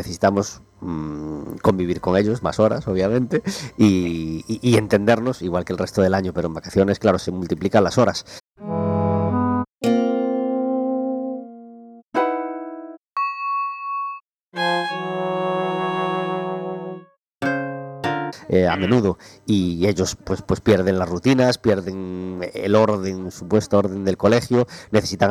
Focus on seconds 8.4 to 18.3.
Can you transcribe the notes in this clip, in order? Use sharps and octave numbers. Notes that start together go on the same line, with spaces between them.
G2 E3 G#3
B3
A#3 C4 F4
D#4 E4 B4 F#5
C#6
F3 C5 G#5
E3 F#3 C#5
C#3 C5
D3 F4 A#4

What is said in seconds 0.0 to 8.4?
necesitamos mm, convivir con ellos, más horas, obviamente, y, y- y entendernos, igual que el resto del año, pero en vacaciones, claro, se multiplican las horas